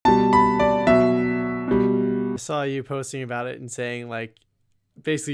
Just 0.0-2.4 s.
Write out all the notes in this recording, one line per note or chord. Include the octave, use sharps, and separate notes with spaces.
B2 G3 A5
B5
D5
B2 F#3 E5
B2 G3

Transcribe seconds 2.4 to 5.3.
saw you posting about it and saying like, basically